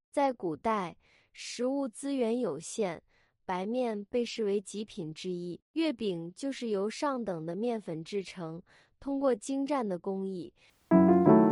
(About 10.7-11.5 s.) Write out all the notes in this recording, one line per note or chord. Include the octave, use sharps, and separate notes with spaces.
F#2 E4
F4
D#3 F#3 A3 E4